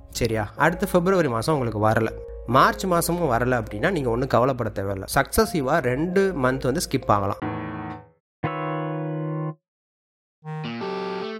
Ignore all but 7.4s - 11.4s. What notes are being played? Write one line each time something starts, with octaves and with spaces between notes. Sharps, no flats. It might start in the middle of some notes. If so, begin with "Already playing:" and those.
E2 A2 D#3
D#3 F4 B4 C#5 E6
D#3
A#2
F#3 G4 A4
A3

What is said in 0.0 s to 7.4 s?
சரியா? அடுத்து பிப்ரவரி மாதம் உங்களுக்கு வரல. மார்ச் மாதமும் வரல அப்படின்னா நீங்கள் ஒன்றும் கவலைப்பட தேவையில்லை. சக்ஸஸிவாக ரெண்டு மந்த் வந்து ஸ்கிப் ஆகலாம்.